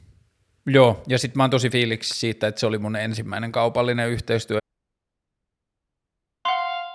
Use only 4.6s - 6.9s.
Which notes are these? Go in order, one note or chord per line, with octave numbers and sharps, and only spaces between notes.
F5 F#5 C6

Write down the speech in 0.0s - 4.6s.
joo, ja sitten mä oon tosi fiiliksi siitä, että se oli mun ensimmäinen kaupallinen yhteistyö